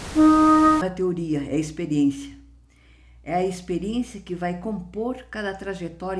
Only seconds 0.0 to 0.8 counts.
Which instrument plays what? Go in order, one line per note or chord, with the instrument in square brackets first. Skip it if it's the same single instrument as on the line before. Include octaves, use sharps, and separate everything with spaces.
[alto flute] D#4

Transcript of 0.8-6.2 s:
é teoria, é experiência. É a experiência que vai compor cada trajetória